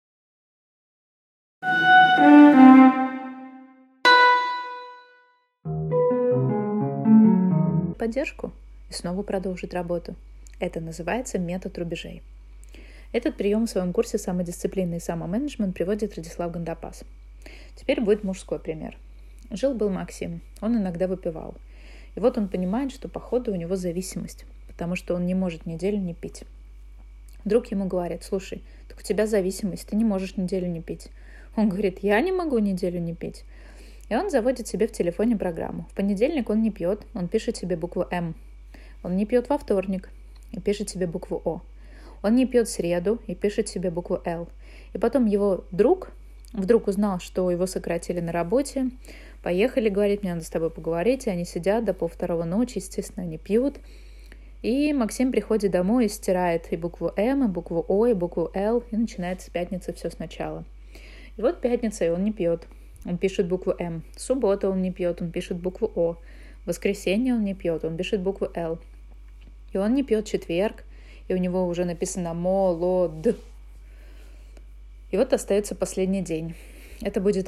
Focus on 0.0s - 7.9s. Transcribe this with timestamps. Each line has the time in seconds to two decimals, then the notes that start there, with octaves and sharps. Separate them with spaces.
1.66 F#5
2.21 D4
2.56 C4
4.05 B4
5.65 D#2
5.92 B4
6.10 B3
6.31 C2
6.49 G#3
6.81 C#3
7.05 A3
7.25 F#3
7.51 D#3
7.66 E2